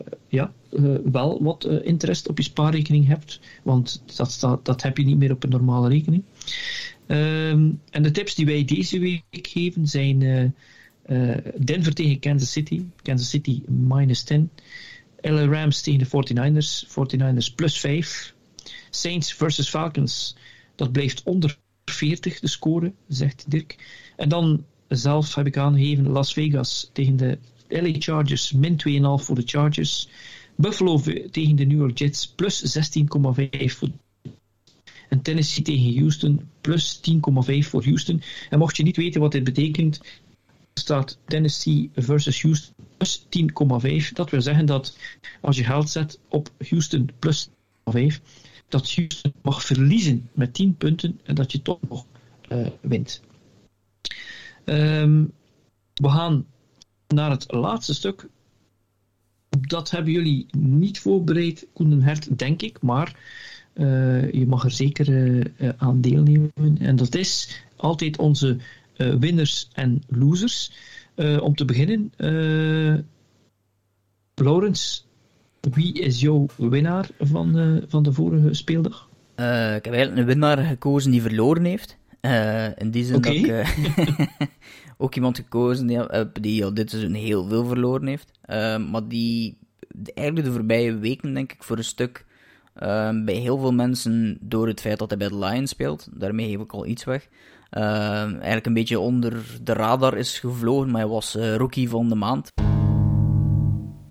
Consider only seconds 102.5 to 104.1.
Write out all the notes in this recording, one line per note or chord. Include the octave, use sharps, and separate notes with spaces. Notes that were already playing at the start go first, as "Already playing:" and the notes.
G1 D2 G#2